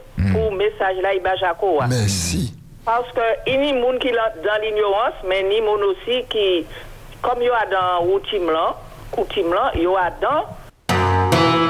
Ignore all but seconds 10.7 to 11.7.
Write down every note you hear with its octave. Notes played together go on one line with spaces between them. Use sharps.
F#2
E3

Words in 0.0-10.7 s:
pour le message là, il va Jaco. hein. Merci. Parce que il y a des gens qui sont dans l'ignorance, mais il y a des gens aussi qui, comme il y a dans routine là, coutume là, il y a dans,